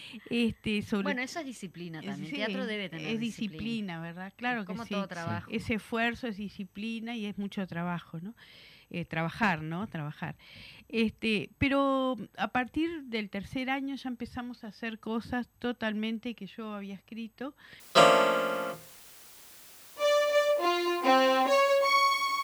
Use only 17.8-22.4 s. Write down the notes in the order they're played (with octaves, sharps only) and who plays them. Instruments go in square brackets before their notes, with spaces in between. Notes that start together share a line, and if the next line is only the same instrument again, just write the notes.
[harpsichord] F3 A3 A#3 C#4 D4
[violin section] D5
D5
F4
C4
C#5
C#6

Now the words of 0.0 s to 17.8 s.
este, sobre Bueno, eso es disciplina también. Sí, teatro debe tener es disciplina, ¿verdad? Claro como que sí. trabajo. Es esfuerzo, es disciplina y es mucho trabajo, ¿no? Eh, trabajar, ¿no? Trabajar. Este, pero a partir del tercer año ya empezamos a hacer cosas totalmente que yo había escrito